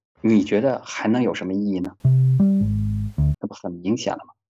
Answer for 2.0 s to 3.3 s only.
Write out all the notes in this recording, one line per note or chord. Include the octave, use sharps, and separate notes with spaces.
C3
G3
G#1
D2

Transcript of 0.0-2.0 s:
你觉得还能有什么意义呢？